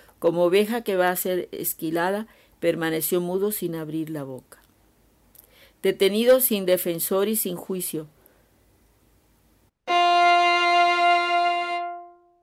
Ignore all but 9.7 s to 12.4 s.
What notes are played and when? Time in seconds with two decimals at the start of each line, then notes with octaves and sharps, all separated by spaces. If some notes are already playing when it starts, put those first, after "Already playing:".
9.89 F4 F5